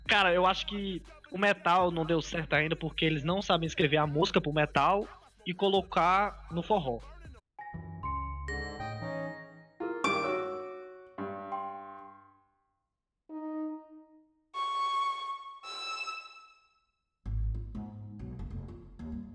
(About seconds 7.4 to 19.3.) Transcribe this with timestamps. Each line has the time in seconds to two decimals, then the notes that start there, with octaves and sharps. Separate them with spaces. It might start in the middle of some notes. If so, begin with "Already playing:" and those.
7.59 G#5 A#6
7.74 F#2 E3
8.03 C#2 C#3 C6 C#7
8.48 G#2 D3 G#4 A#6
8.80 A2 D#5 G5
9.01 E3 C#4 D#4
9.80 E4 F4 G#4 A#4
10.04 G2 D#3 D6
10.24 F#4 C#5 E6
11.18 G2
11.52 G5 C6
13.30 D#4
14.55 C#6
15.65 E6
17.26 G#1
17.54 F4
17.75 G#2
18.19 B1
18.39 F#1
18.50 F1
18.68 F4
18.99 D#2
19.12 G2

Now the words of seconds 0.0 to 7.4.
Cara, eu acho que o metal não deu certo ainda porque eles não sabem escrever a música pro metal e colocar no forró.